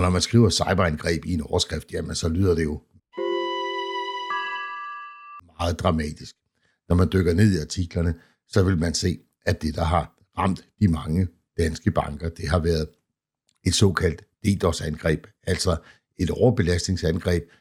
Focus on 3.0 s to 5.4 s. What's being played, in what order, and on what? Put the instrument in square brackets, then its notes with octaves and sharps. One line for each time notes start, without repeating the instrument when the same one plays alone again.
[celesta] F4 G4 C5 [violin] B5
[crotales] D6 [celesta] G#6